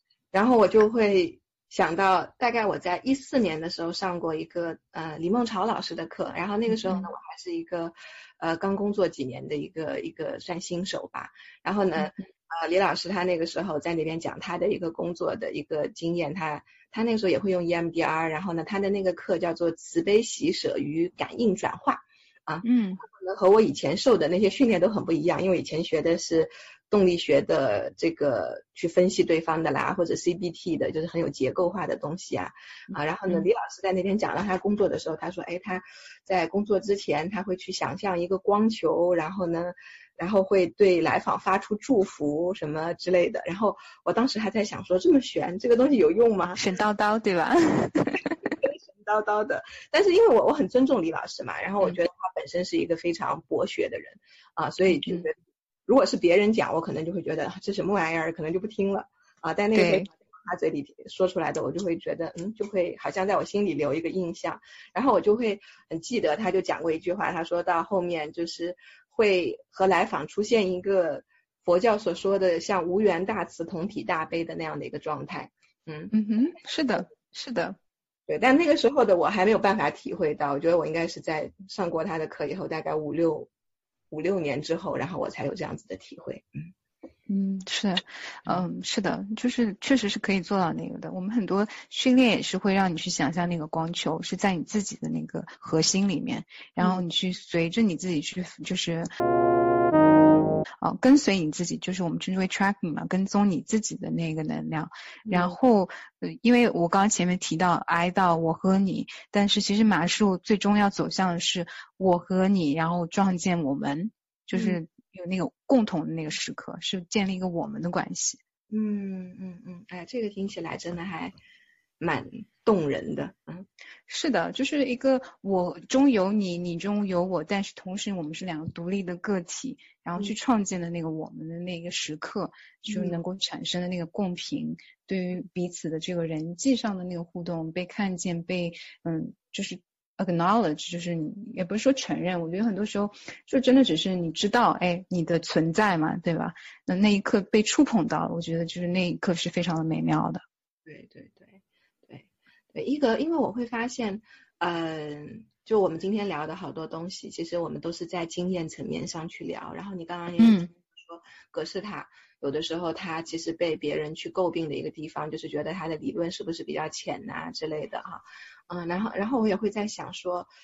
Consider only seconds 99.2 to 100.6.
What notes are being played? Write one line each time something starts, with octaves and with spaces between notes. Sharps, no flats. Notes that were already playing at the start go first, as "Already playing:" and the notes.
Already playing: C#2 B2 G#3 F4
G#1 F#2 D#3 G#3 D#4